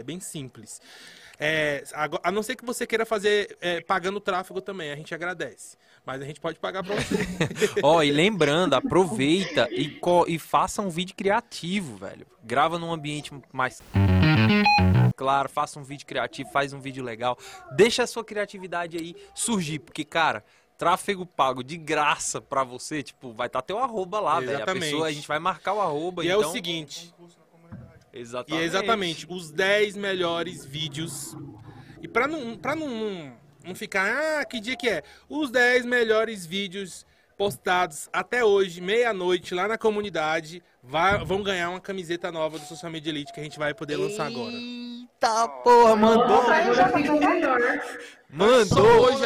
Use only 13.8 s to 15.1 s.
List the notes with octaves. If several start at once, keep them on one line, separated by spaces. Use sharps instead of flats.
G2
F#2
D#3
A2
G#3
G#5
F#2
B1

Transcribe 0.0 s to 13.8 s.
bem simples. É, a não ser que você queira fazer é, pagando tráfego também, a gente agradece. Mas a gente pode pagar pra você. Ó, e lembrando, aproveita e, e faça um vídeo criativo, velho. Grava num ambiente mais